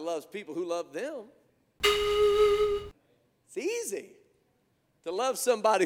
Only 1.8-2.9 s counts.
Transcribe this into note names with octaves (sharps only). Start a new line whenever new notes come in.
G#4